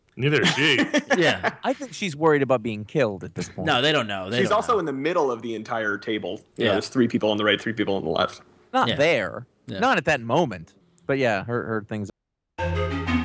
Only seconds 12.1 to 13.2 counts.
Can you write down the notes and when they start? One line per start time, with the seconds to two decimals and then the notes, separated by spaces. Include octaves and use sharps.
12.59 F2 E3 C5
12.75 G#4
12.90 C#4
13.07 E2 B3 C4 A#6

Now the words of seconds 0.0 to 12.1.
Neither is she. Yeah. I think she's worried about being killed at this point. no, they don't know. They She's don't also know. in the middle of the entire table. You Yeah. know, there's three people on the right, three people on the left. not Yeah. there. Yeah. Not at that moment. But yeah, her her things.